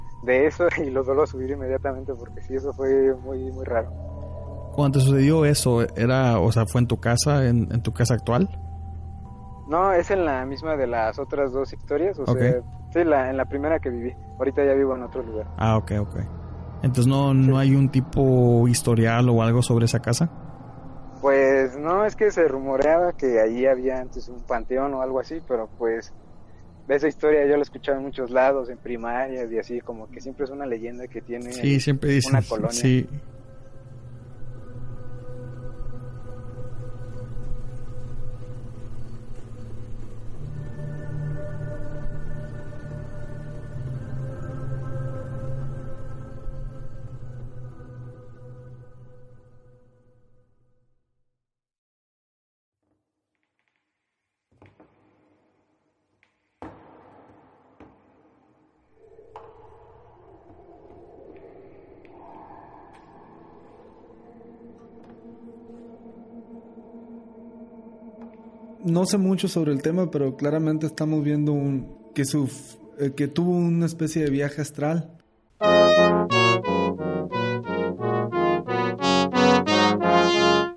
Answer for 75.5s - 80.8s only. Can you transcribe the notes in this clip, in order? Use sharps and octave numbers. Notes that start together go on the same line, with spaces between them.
F2 F3 G#3 D#5
F2 F3 G#3
A#2 F#3 C#5
F#2 F3 G#3 B4
F2 D#3 F#3 A#4
A#2 F#3 B4
F#2 F3 G#3 A#4
A#2 G#3 F#4
F2 D#3 G#3 F4
A#2 F#3 B3
F#2 C#3 F#3 C#4
F#2 C#3 F#3 B3
G#2 F#3 D#4
F#2 F3 G#3 F4
F#2 C#3 G#3